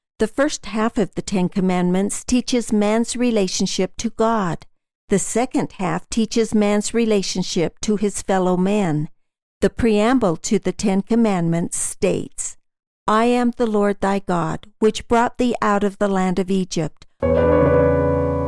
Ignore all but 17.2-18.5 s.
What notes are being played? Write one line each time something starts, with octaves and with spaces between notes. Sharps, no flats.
E2 C#5
B4 D5
D4
C#5
C#3 B4 D5